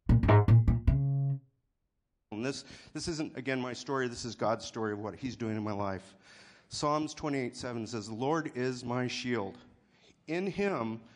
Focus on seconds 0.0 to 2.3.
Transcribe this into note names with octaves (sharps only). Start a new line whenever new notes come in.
A#2
F#2
G#2
A#2
A#2
C#3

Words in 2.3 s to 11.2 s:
And this, this isn't, again, my story. This is God's story of what He's doing in my life. Psalms 28 7 says, The Lord is my shield. In Him